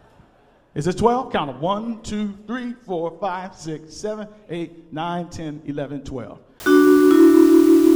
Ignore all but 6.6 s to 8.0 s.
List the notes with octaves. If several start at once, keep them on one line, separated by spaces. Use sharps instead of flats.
D4 F#4
E4